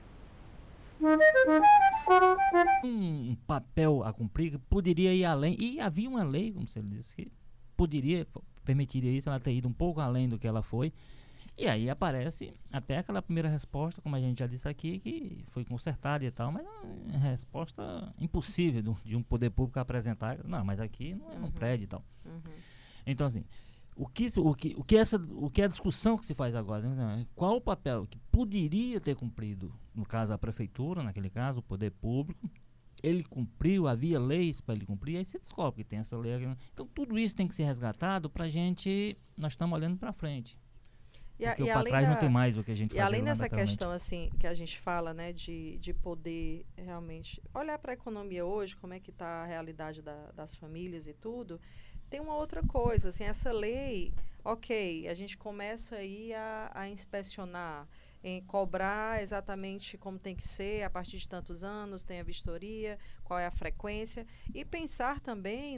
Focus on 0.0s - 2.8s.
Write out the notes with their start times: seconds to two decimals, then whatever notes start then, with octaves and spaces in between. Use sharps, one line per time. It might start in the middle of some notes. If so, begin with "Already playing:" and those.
1.01 D#4
1.19 D#5
1.34 C5
1.46 D#4
1.61 G#5
1.80 G5
1.93 A5
2.09 F#4
2.20 F#4
2.37 G5
2.53 F4
2.66 G5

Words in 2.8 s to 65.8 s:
um, um papel a cumprir que poderia ir além, e havia uma lei, como você disse, que poderia, permitiria isso, ela ter ido um pouco além do que ela foi, e aí aparece até aquela primeira resposta, como a gente já disse aqui, que foi consertada e tal, mas é uma resposta impossível de um poder público apresentar. Não, mas aqui não é uhum. um prédio e tal. Uhum. Então, assim, o que, o, que, o, que essa, o que é a discussão que se faz agora? Né? Qual o papel que poderia ter cumprido, no caso a prefeitura, naquele caso, o poder público, ele cumpriu, havia leis para ele cumprir, aí se descobre que tem essa lei. Então tudo isso tem que ser resgatado para a gente, nós estamos olhando para frente. E, Porque e para trás da, não tem mais o que a gente E além dessa questão assim que a gente fala, né, de, de poder realmente olhar para a economia hoje, como é que está a realidade da, das famílias e tudo, tem uma outra coisa, assim, essa lei ok, a gente começa aí a, a inspecionar, em cobrar exatamente como tem que ser, a partir de tantos anos, tem a vistoria, qual é a frequência, e pensar também